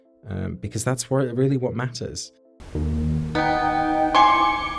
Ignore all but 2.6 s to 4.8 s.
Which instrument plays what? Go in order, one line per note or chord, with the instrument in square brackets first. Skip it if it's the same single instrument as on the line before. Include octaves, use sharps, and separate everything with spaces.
[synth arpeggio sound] D#2
[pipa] B3 [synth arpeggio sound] D#4 G5
[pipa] E4 G#5 C6 [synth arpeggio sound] D6 C#7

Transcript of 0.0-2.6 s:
um, because that's where really what matters.